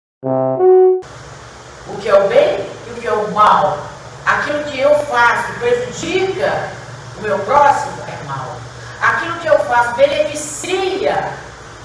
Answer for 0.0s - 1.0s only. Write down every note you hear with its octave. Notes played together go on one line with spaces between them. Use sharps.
C3
F#4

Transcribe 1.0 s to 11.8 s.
o que é o bem e o que é o mal. Aquilo que eu faço prejudica o meu próximo é mal. Aquilo que eu faço beneficia